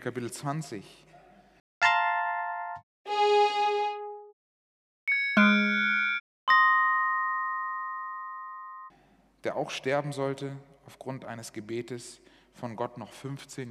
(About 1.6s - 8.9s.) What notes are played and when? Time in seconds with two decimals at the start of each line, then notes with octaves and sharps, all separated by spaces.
1.82 F5 A5 A#5 C6 A6
3.08 G#4
5.08 G#6 C#7
5.37 G#3 F6 F#6 D7
6.48 C6 D#6 A#6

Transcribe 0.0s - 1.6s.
Kapitel 20,